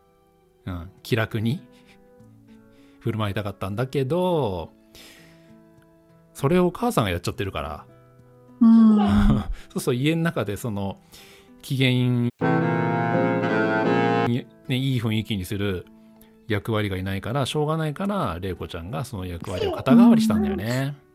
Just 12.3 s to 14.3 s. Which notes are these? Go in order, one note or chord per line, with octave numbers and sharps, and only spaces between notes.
A2 C3 E3 A3
A#2
C#3 F3 G#3 C4
A#2
A2
A#2 C#3 F3 G#3 C4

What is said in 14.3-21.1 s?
ね、いい雰囲気にする役割がいないからしょうがないから玲子ちゃんがその役割を肩代わりしたんだよね。